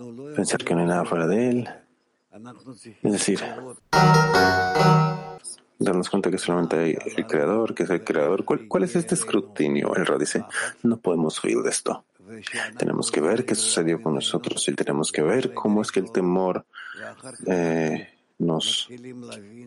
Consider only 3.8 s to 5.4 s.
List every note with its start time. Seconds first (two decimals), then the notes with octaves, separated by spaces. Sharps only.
3.93 D#3 F#3 A#4
4.14 A#4
4.34 F#2 F#4
4.75 D#3 F#3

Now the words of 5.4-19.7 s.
darnos cuenta que solamente hay el creador, que es el creador. ¿Cuál, es este escrutinio? El Ra dice, no podemos huir de esto. Tenemos que ver qué sucedió con nosotros y tenemos que ver cómo es que el temor eh, nos,